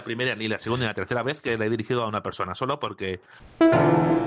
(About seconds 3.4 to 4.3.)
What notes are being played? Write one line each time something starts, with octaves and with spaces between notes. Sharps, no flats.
E4
E1 E2 D3 F4
E3